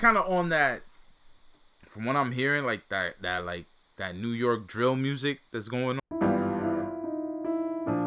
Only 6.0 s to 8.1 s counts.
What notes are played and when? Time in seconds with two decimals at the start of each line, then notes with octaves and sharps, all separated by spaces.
6.11 E4
6.21 G#1 G2 E3 G3 B3 F4
6.62 E4
7.04 D#4
7.44 E4
7.86 A#2 F3 D4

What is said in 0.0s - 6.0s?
kind of on that. From what I'm hearing, like that, that like that New York drill music that's going